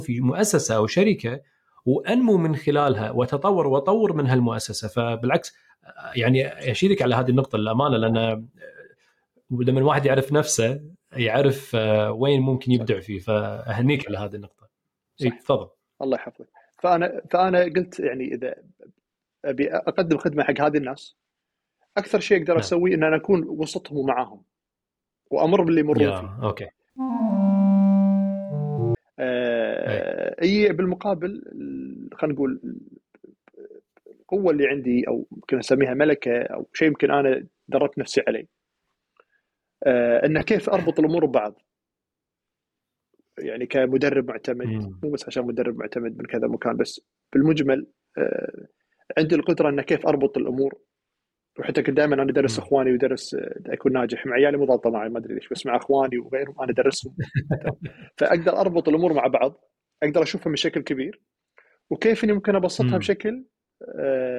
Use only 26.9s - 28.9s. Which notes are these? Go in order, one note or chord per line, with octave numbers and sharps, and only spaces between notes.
C4
A#3
A3
G3
D3
A#2